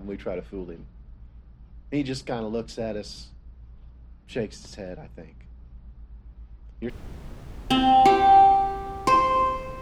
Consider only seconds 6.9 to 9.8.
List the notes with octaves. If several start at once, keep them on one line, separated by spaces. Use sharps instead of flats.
C4
G4
C5